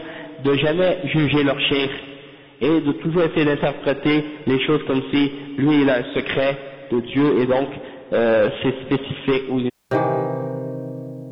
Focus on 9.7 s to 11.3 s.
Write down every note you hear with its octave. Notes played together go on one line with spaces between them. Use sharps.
C3 D#3 E3